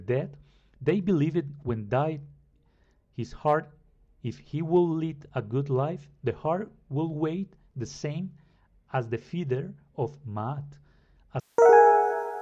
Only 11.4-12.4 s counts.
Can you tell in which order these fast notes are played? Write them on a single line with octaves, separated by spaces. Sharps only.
A#4 E5 F#5 G#4 G#5